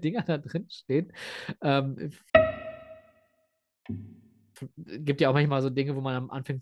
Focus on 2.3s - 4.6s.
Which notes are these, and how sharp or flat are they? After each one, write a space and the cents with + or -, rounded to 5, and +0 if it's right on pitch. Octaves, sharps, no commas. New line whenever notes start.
D#5 +40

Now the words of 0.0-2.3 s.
Dinger da drin stehen. Ähm,